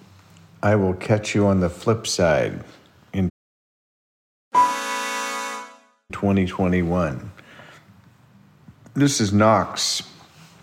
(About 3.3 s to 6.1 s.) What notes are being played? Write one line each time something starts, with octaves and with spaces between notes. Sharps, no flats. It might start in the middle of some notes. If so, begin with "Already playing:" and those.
A3 B3 C#4 B5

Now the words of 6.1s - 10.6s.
2021. This is Knox